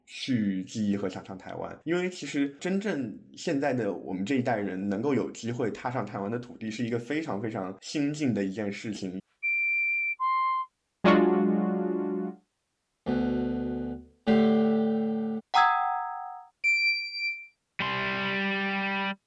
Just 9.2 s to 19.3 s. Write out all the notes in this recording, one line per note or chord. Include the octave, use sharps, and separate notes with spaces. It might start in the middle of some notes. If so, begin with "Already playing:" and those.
D7
C6
F#3 G#3 D4 F4 F#4
D2 B2
A2 D3 A3 G4 C6
F#5 G5 A#5 D#6 E6 G#6
D7
G3 C6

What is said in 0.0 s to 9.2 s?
去记忆和想象台湾，因为其实真正现在的我们这一代人能够有机会踏上台湾的土地，是一个非常非常新进的一件事情。